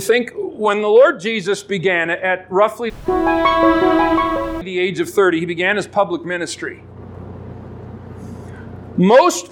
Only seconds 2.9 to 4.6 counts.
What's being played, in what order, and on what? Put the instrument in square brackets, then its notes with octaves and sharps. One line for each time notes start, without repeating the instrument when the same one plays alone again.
[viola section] E4 [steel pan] F#4
[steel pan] G#5
C#6
C#5
F#4
G#5
C#6
C#5